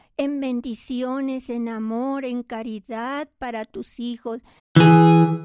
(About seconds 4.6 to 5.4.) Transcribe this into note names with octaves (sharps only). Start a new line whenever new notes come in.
E3 G#4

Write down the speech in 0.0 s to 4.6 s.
en bendiciones, en amor, en caridad para tus hijos,